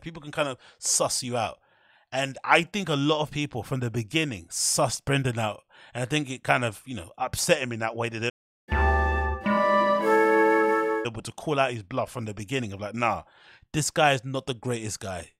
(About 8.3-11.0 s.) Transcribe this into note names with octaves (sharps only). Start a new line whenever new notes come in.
D2 G4 A5
G#3 D5 B5
E4 A4 C#5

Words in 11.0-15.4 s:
able to call out his bluff from the beginning of like, nah, this guy is not the greatest guy.